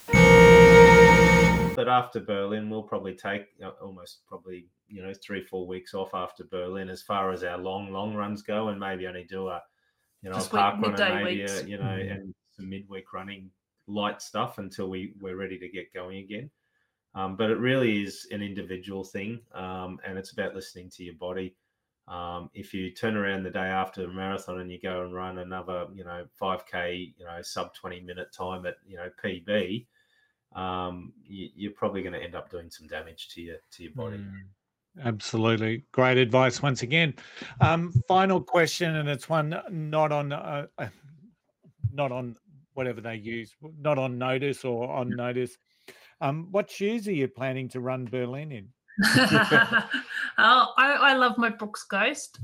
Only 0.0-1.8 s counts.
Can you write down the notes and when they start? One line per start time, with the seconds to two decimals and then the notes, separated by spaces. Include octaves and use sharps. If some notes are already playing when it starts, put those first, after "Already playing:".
0.13 E1 C2 E3 F3 A#4 C#7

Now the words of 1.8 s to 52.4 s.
But after Berlin, we'll probably take uh, almost probably, you know, three, four weeks off after Berlin as far as our long, long runs go and maybe only do a, you know, Just a park run and maybe, a, you know, mm. and some midweek running light stuff until we, we're ready to get going again. Um, but it really is an individual thing. Um, and it's about listening to your body. Um, if you turn around the day after the marathon and you go and run another, you know, 5K, you know, sub 20 minute time at, you know, PB, um, you, are probably going to end up doing some damage to your to your body. Mm, absolutely, great advice once again. Um, final question, and it's one not on uh, uh, not on whatever they use, not on notice or on notice. Um, what shoes are you planning to run Berlin in? Uh, I, I, love my Brooks Ghost.